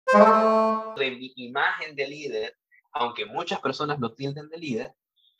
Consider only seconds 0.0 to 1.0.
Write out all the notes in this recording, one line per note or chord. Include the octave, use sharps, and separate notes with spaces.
C5
G#3
A3
A4
A3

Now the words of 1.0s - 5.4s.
de mi imagen de líder, aunque muchas personas lo tilden de líder,